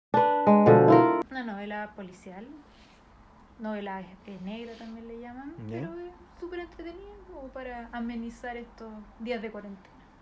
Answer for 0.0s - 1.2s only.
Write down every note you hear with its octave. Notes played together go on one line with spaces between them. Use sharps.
D4 B4
G#3
B2 D3 F3
E4 F4 A#4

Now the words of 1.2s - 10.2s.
una novela policial. Novela es, negra también le llaman, pero es súper entretenida como para amenizar estos días de cuarentena.